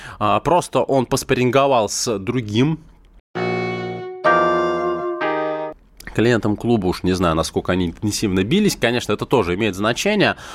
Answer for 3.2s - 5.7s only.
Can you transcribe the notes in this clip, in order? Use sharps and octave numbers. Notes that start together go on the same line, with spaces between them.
A#1 F#4
E2 F3 F4 A#4 D#5 F5 D6 G6
D#3 D#4 G4 G#4